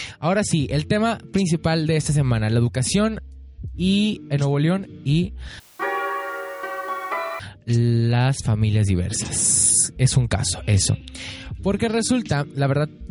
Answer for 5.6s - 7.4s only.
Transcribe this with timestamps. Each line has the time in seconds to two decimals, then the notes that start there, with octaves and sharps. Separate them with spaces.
5.79 F#4 G4 A#4 C#5
6.63 F#4
6.88 C#6
7.11 D5 E5 B5 D6